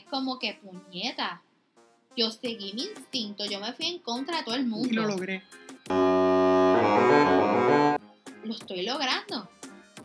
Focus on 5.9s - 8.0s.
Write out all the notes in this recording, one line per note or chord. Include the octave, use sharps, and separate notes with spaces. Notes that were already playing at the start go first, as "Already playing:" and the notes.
Already playing: F#2
A#2
G#2
B2
D3
F#2
G#2
B2
D3